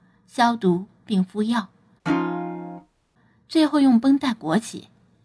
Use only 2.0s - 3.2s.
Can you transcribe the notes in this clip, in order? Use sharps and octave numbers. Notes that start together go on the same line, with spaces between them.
F3 C#4 D#4 F4